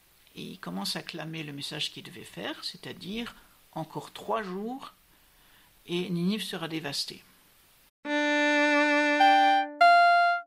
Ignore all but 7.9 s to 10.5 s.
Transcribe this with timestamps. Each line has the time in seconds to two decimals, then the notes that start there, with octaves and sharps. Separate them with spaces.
8.06 D4
9.20 G5
9.81 F5